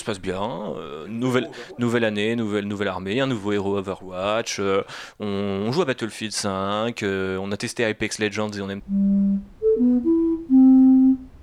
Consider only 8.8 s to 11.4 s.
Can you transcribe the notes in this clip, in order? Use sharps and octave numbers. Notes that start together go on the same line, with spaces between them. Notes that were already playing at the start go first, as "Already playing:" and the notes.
G3
A4
B3
E4
C4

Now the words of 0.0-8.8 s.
se passe bien. Euh, nouvelle, nouvelle année, nouvelle, nouvelle armée, un nouveau héros Overwatch. euh, on, on joue à Battlefield 5, euh, on a testé Apex Legends et on aime